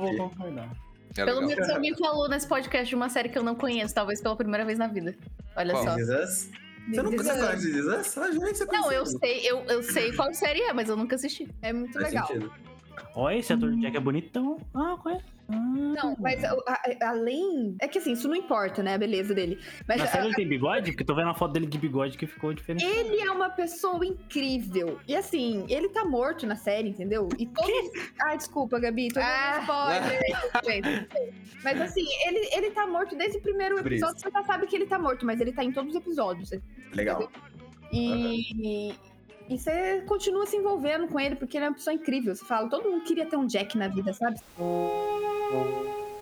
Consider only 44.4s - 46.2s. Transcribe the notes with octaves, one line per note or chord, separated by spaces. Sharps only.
F3 G#4
C3